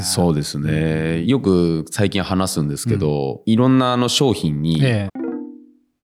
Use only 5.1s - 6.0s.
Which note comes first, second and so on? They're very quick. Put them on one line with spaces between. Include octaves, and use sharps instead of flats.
C4 E4 A#4 B3 D4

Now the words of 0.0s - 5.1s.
そうですね。よく最近話すんですけど、いろんなあの商品にフえ。